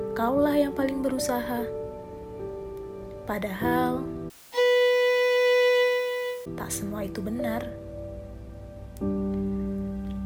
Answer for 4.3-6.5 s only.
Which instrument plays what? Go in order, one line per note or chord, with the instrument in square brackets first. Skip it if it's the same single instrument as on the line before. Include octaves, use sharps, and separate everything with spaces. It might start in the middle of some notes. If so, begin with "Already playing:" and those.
[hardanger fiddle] B4